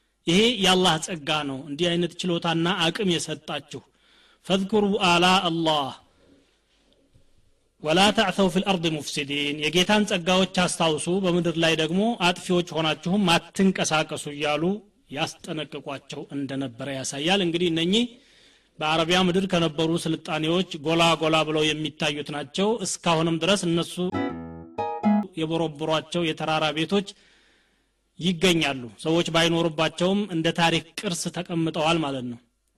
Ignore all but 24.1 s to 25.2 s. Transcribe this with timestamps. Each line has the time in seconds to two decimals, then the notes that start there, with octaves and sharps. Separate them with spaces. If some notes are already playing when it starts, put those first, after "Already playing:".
24.12 B3 C#4 E4 F#4 G#5
24.29 E2
24.78 A#4 D#5 G#5
25.03 G#3 A#3 E5 F5 G#5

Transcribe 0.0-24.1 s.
ይሄ የአላህ ጸጋ ነው። እንዲህ አይነት ችሎታና አቅም የሰጣችሁ። ፈذكሩ አላ አላህ። ወላ ተዕተው ፊ ልአርድ ሙፍሲዲን። የጌታን ጸጋዎች አስታውሱ። በምድር ላይ ደግሞ አጥፊዎች ሆናችሁም አትንቀሳቀሱ እያሉ ያስጠነቅቋቸው እንደነበረ ያሳያል። እንግዲህ እነኚህ በአረቢያ ምድር ከነበሩ ስልጣኔዎች ጎላ ጎላ ብለው የሚታዩት ናቸው። እስካሁንም ድረስ እነሱ